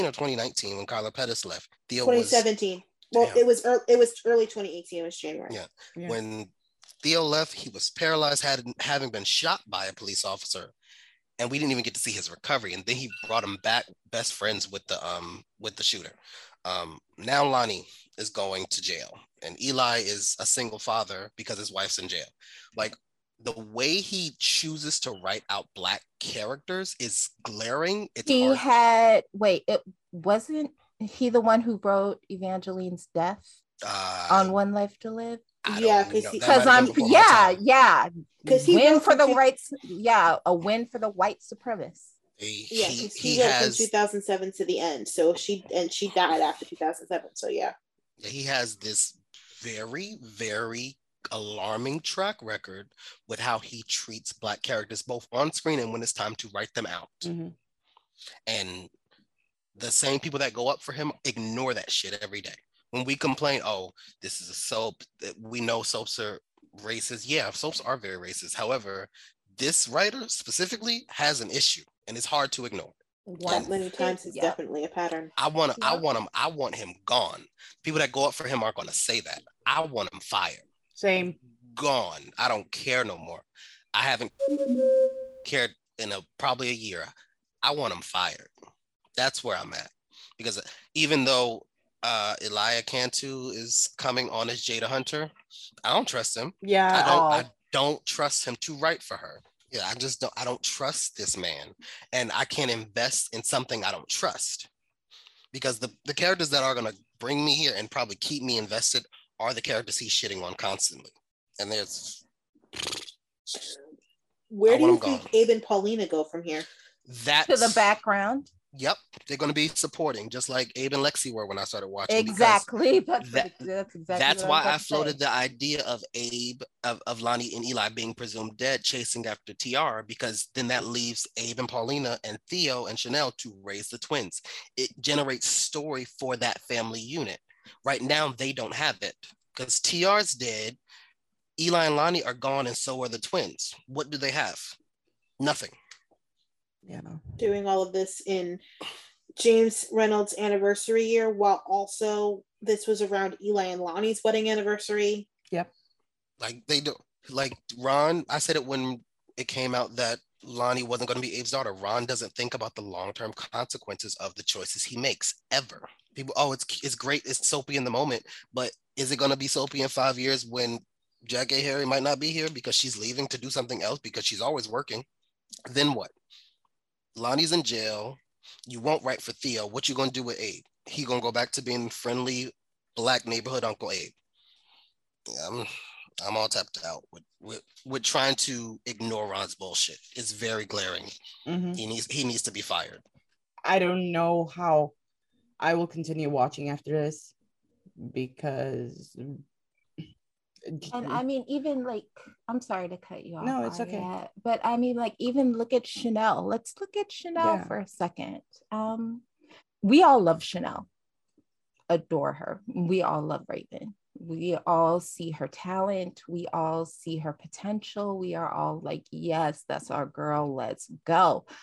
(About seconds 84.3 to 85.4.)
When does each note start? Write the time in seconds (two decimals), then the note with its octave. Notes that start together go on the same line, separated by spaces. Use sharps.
84.40 C#5
84.49 D4
84.58 C#5
84.67 B3
84.76 C5